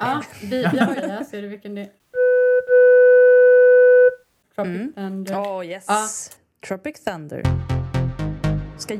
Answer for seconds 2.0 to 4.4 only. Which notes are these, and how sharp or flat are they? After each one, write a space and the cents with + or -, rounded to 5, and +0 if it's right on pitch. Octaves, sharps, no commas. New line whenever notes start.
B4 +20
B4 +15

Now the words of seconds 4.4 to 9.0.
Tropic Mm. Thunder. Oh yes. Ja. Tropic Thunder. Ska